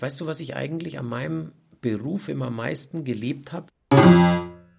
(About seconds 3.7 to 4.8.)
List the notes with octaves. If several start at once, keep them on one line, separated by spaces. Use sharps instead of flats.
C#3
A2
F2